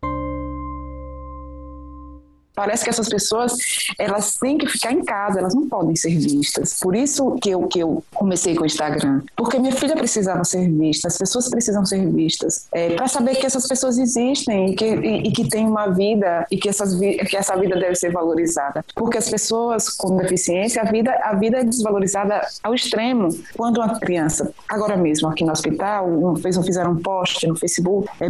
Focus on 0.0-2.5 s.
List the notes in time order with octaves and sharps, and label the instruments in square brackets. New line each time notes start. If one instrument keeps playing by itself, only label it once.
[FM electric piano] C2 D4 C5 C6